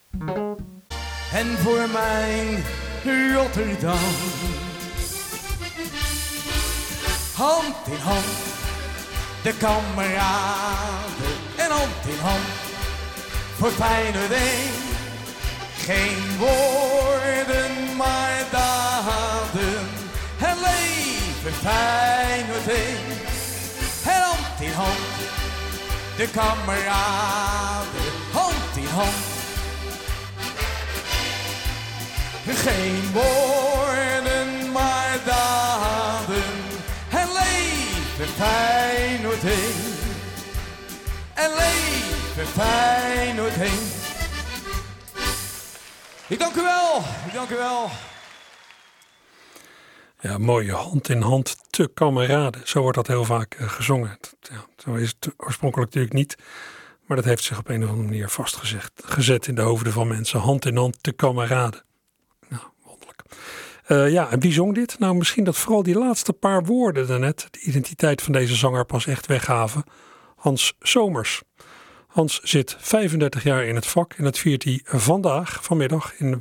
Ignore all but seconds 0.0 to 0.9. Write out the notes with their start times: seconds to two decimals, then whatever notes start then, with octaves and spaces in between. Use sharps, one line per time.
0.13 F#3
0.21 D#3
0.28 F#3
0.36 G#3
0.59 F#3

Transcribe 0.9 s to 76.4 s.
en voor mijn Rotterdam. Hand in hand, de kameraden en hand in hand. Voor fijne ding, geen woorden maar daden. En fijne ding, en hand in hand, de kameraden, hand in hand. Geen woorden maar daden en leven Feyenoord heen. En leven Feyenoord heen. Ik dank u wel, ik dank u wel. Ja, mooie hand in hand te kameraden. Zo wordt dat heel vaak eh, gezongen. Ja, zo is het oorspronkelijk natuurlijk niet. Maar dat heeft zich op een of andere manier vastgezet gezet in de hoofden van mensen. Hand in hand te kameraden. Nou, wonderlijk. Eh, ja, en wie zong dit? Nou, misschien dat vooral die laatste paar woorden daarnet de identiteit van deze zanger pas echt weggaven. Hans Somers. Hans zit 35 jaar in het vak en dat viert hij vandaag, vanmiddag, in het